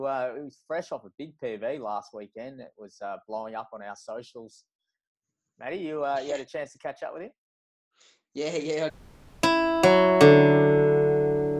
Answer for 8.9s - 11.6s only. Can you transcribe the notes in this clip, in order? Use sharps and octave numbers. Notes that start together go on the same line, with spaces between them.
E4
F#3
D3